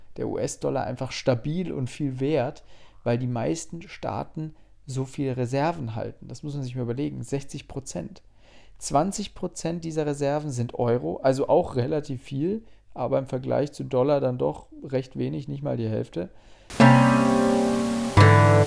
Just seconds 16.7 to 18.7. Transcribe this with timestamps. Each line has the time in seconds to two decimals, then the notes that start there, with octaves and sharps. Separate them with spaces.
16.80 C3 G3 A#3 C#4
18.17 G#2 D3 E3